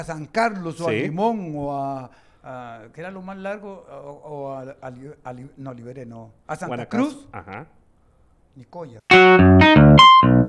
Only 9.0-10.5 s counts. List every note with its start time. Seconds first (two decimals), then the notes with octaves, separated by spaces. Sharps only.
9.11 F#3 F#4
9.39 F#2
9.61 D#4
9.76 D2
9.99 C6
10.23 B1